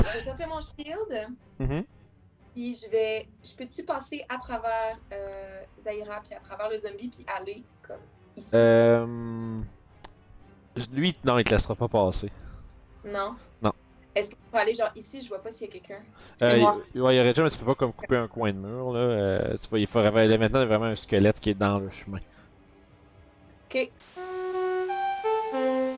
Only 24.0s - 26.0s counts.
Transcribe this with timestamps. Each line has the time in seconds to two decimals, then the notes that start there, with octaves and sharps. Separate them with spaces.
24.17 F#4
24.53 F#4
24.89 G5
25.24 A4
25.53 C4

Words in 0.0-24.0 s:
je vais sortir mon shield. Mhm. Puis je vais. Je peux-tu passer à travers euh, Zaira, puis à travers le zombie, puis aller comme ici? Euh... Lui, non, il te laissera pas passer. Non? non. Est-ce qu'on peut aller genre ici? Je vois pas s'il y a quelqu'un? C'est Euh, moi. il, ouais, il y aurait déjà, mais tu peux pas comme couper un coin de mur, là. Euh, tu vois, il faudrait là, maintenant, il y a vraiment un squelette qui est dans le chemin. Ok,